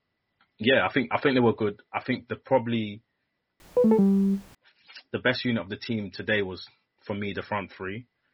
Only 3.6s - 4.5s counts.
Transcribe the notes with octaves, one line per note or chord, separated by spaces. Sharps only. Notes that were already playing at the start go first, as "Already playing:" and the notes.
B4
A3
A4
G3